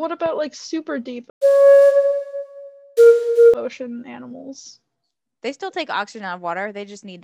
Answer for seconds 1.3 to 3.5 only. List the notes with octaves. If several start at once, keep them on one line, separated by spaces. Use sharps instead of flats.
C#5
A#4
A#4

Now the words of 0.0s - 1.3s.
what about like super deep